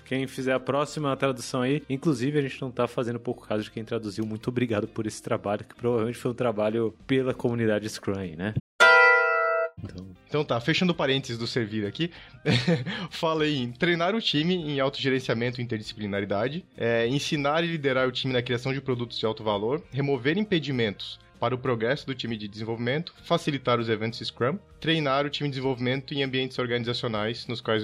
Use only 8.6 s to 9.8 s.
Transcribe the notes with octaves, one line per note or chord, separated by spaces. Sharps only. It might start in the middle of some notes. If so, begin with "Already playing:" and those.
A#4 B4 E5 G5